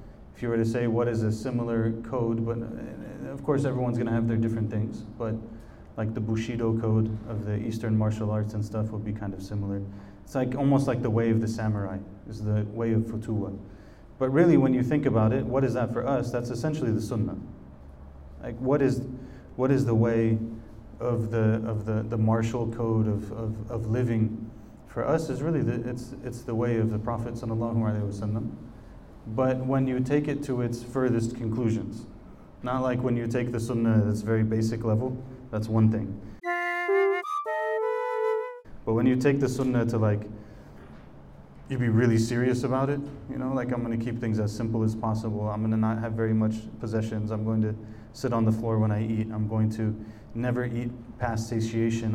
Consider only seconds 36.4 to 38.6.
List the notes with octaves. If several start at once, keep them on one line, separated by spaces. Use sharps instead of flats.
F4 B6
G4
D6 D#6
A4 D#5
B4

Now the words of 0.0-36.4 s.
if you were to say what is a similar code, but uh, of course everyone's going to have their different things, but like the Bushido code of the Eastern martial arts and stuff would be kind of similar. It's like almost like the way of the samurai, is the way of futuwa. But really, when you think about it, what is that for us? That's essentially the sunnah. Like, what is, what is the way of the, of the, the martial code of, of, of living? For us, is really the, it's, it's the way of the Prophet wasallam. But when you take it to its furthest conclusions, not like when you take the sunnah at its very basic level, that's one thing.